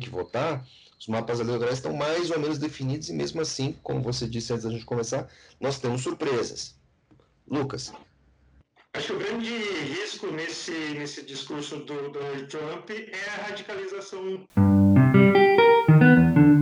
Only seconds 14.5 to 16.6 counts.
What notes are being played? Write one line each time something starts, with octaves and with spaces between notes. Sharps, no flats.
G2
C3
G3
G4
A#4
D#3
B3
E2
D3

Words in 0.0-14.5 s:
que votar, os mapas eleitorais estão mais ou menos definidos e mesmo assim, como você disse antes da gente começar, nós temos surpresas. Lucas. Acho que o grande risco nesse, nesse discurso do Donald Trump é a radicalização